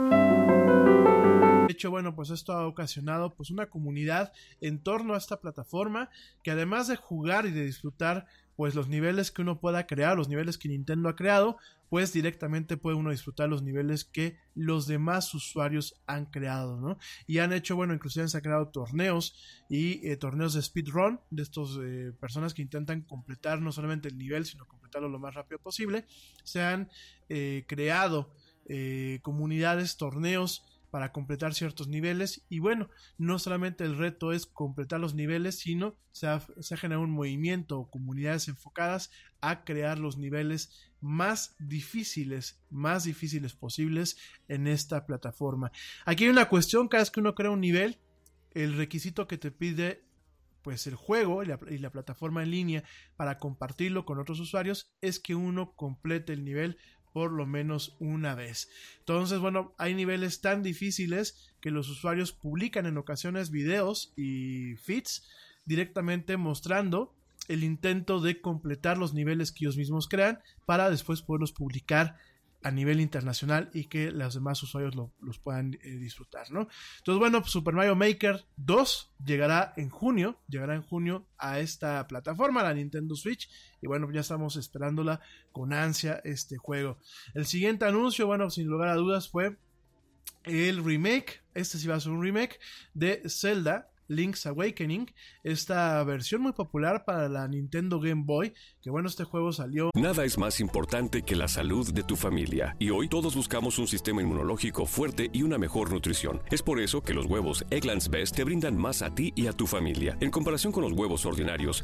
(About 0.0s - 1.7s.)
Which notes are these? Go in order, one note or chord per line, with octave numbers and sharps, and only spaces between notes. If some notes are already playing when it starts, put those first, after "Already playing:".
Already playing: C4
G2 E5
F#3
F#3 C5
C4 B4
F#3 G4
C4 A4
G2 G4
C4 A4